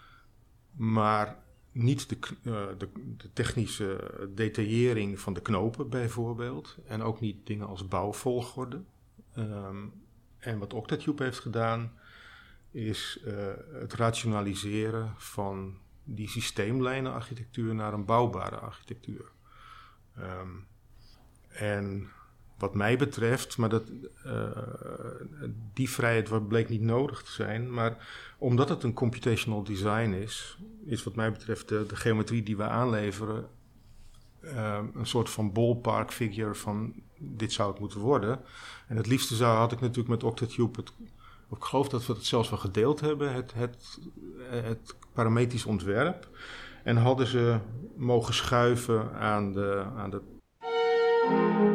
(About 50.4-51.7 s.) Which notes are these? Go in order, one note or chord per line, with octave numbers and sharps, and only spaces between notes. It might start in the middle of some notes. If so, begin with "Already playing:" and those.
A#4 F#5
F3 G#3 C4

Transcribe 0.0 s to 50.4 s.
Maar niet de, uh, de, de, technische detaillering van de knopen bijvoorbeeld. En ook niet dingen als bouwvolgorde. Um, en wat Octatube heeft gedaan, is het rationaliseren van die systeemlijnenarchitectuur naar een bouwbare architectuur. Um, en wat mij betreft, maar dat, uh, die vrijheid bleek niet nodig te zijn. Maar omdat het een computational design is, is wat mij betreft de, geometrie die we aanleveren uh, een soort van ballpark figure van dit zou het moeten worden. En het liefste zou, had ik natuurlijk met Octatube het, ik geloof dat we het zelfs wel gedeeld hebben, het, het, het parametrisch ontwerp. En hadden ze mogen schuiven aan de, aan de